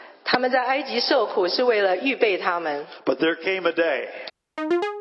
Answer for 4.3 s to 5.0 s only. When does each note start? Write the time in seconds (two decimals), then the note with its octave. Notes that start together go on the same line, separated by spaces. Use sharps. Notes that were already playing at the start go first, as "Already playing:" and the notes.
4.58 D#4
4.71 F4
4.82 G#4